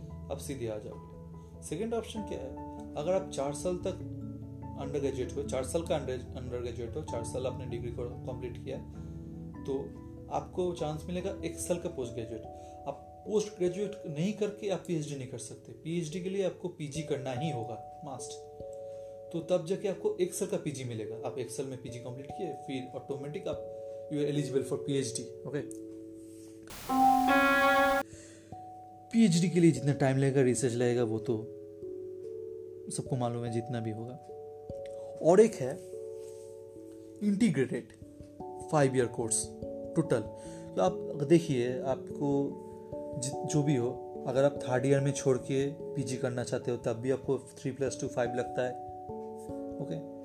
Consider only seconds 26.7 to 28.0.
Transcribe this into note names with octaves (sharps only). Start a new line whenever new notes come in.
C4 F#5
C#4 C5